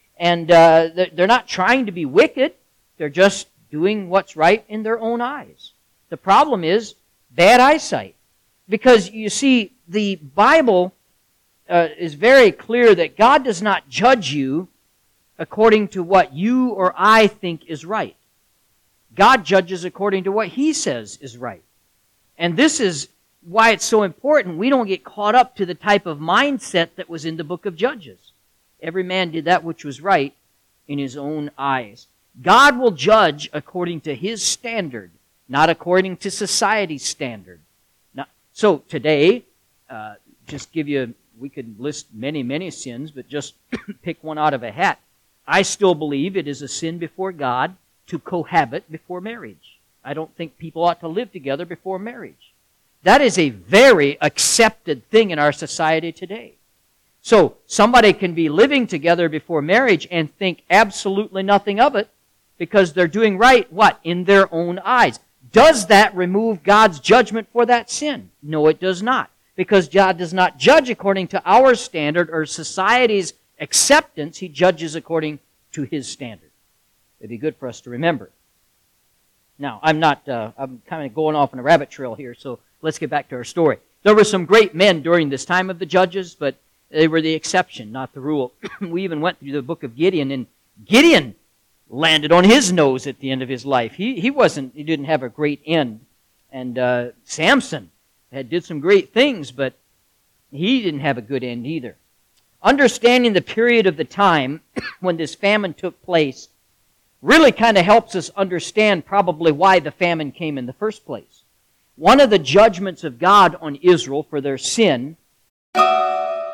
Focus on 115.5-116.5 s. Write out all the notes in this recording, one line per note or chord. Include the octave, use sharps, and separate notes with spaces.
F#4 D5 E5 D#6